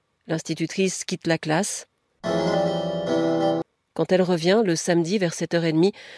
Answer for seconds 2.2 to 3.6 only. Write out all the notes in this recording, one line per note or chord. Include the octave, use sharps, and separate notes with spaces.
F2 C#3 E3 A3
F#3
G#3
G3
G3
E2 C3 E3
G3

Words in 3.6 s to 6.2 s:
Quand elle revient, le samedi vers 7h30,